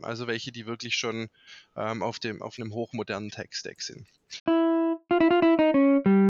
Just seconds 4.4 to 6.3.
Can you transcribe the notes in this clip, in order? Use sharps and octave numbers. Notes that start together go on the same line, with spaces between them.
E4
F4
E4
F4
E4
D#4
C#4
G3